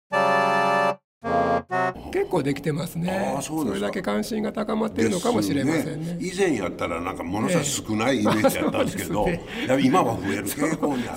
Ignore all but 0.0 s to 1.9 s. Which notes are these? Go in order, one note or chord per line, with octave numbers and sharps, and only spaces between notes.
C#3 F#3 G3 D5 A5
F2 C#3 A#3
C3 F#3 F#4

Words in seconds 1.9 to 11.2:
結構できてますね。うそれだけ関心が高まっているのかもしれませんね、ね、以前やったらなんかものすごい少ないイメージだったんですけど、 ね、今は増える傾向にある。